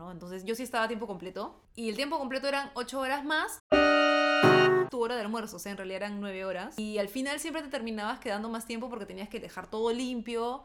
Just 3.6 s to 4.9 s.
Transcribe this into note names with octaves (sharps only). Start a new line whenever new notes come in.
D4 G4 D#5 F#5 F6
C3 D#3 G#3 F#4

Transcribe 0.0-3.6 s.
¿no? Entonces yo sí estaba a tiempo completo y el tiempo completo eran 8 horas más